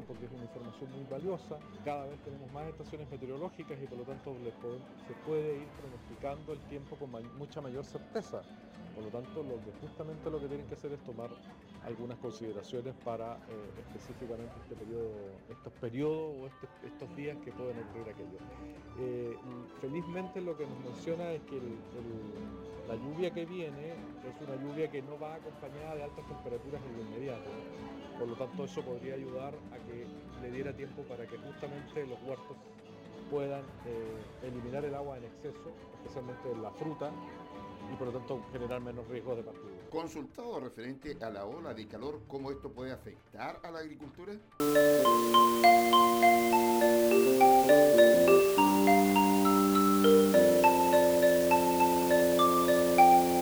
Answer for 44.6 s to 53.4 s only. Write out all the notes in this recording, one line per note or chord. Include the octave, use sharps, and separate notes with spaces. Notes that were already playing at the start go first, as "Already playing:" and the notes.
Already playing: D3 E6
D5
C3
A#2 C6
C6
F5
C6
F5
A5
A#2 D5
G4
C3
G5
C3
D3 D5
A#2
D5
F2
G4
G2 A#5
F5
A#5
E6
E6
A#4
F2 D5
A5
D5
D5
A5
A5
D5
D6
D5
G5